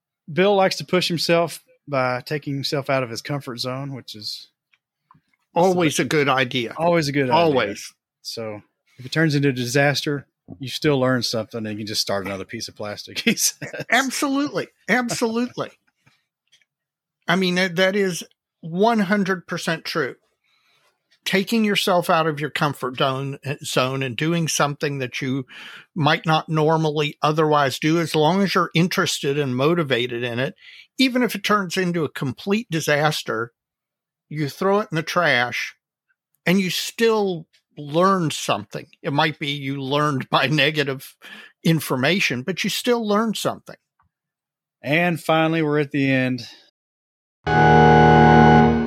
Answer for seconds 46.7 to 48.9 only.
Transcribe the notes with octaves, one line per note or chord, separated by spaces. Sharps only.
D#2 A#2 G#4 F#5